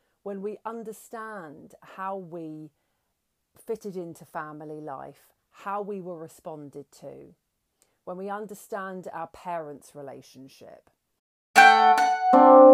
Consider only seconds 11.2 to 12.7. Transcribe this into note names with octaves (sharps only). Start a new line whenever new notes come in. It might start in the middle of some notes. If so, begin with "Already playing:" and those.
A3 F#5 G5
F#5
C4 D4 D5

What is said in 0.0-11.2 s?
when we understand how we fitted into family life, how we were responded to, when we understand our parents' relationship,